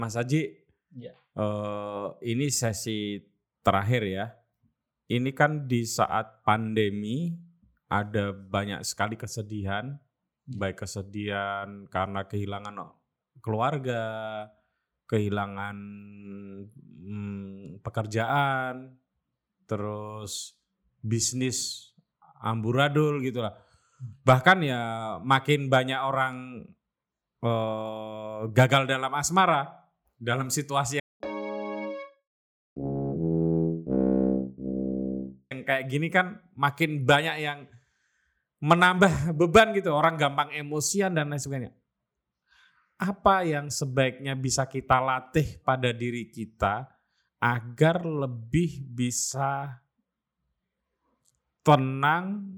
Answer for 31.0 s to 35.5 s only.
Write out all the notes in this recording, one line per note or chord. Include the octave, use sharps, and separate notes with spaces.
G#3 D#4 C#5
C#2
E2
C2
C2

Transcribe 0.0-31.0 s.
Mas Haji, Ya. eh, ini sesi terakhir ya. Ini kan di saat pandemi ada banyak sekali kesedihan, baik kesedihan karena kehilangan keluarga, kehilangan hmm, pekerjaan, terus bisnis amburadul gitu lah. Bahkan ya makin banyak orang eh, gagal dalam asmara dalam situasi